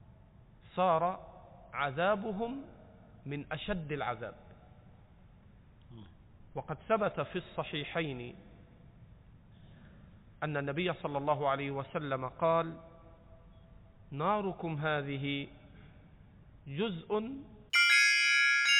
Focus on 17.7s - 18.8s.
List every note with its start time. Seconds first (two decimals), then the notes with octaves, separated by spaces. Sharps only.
17.73 F6 C7 D7 F#7
17.90 G#6 C7 C#7 D#7
18.65 G#6 C#7 F7